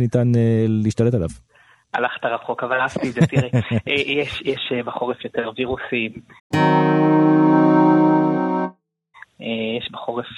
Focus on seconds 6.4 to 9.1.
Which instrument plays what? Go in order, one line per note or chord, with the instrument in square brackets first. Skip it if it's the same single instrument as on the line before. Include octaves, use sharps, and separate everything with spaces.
[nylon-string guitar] D#3 [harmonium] F#3 C4 D#4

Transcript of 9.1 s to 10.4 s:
אה, יש בחורף